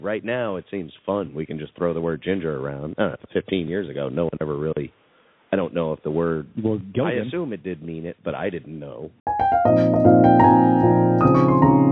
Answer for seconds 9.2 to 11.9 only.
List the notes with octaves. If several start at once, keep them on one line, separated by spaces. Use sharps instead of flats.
G#5
G5
F5
A#2 F3 C4 D#4 D#5
D#5
A#2 F3 C4 D#4 F5
G5
A#5
A#2 F3 C4 D#4 G#5
A#2 F3 C4 D#4
C#3 F3 C4 D#4 D#6
C#6
C6
C#3 F3 C4 D#4 A#5